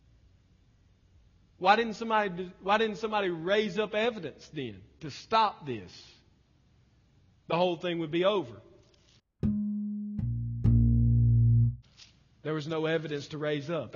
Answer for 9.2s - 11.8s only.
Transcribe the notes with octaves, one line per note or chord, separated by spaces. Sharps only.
G#3
A#1
A#1 A#2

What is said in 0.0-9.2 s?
Why didn't somebody, why didn't somebody raise up evidence then to stop this? The whole thing would be over.